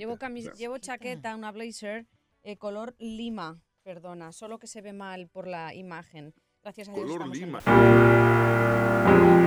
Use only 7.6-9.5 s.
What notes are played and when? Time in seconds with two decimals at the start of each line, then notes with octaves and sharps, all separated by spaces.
7.66 C2 A#2 G3
9.05 F2 C3 F3 G#3